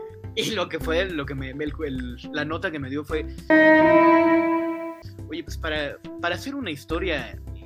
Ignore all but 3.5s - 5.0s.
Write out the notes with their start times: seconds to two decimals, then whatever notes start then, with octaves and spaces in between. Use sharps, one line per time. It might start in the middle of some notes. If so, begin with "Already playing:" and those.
Already playing: D#4
3.85 E4